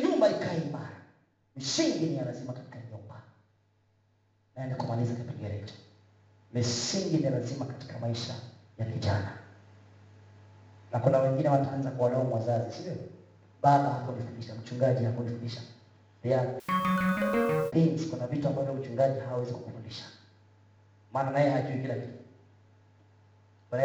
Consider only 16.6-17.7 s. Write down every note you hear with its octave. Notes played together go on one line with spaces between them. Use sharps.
F#3 C#6
F#3 D#6
F#3 F#6
D#6
G#3 C#5
A#3 A#4
D#3